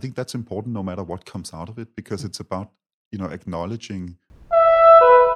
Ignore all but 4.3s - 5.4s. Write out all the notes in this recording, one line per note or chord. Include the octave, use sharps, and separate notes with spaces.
E5
B4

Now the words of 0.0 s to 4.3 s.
think that's important no matter what comes out of it because it's about you know acknowledging